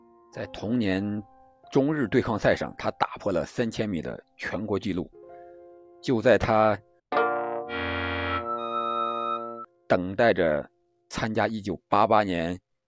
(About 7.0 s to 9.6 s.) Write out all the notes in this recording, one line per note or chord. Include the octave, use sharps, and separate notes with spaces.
A#2 D3 A#3
F2 A#2 C#4 A#4
E6
D#6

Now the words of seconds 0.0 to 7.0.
在同年。中日对抗赛上，他打破了三千米的全国纪录。就在他